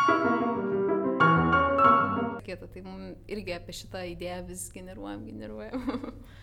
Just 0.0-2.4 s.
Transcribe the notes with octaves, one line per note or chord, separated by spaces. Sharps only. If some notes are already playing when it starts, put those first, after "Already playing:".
Already playing: C#6 F6
E4
A#3
A#3
G3
G3
E4
C4
E3 C#6 F6
E2
C#4 C#6 F6
C#4
E6
A#3 C#6 F6
G2
A#3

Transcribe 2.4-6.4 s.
kita. Tai mums irgi apie šitą idėją vis generuojam, generuojam.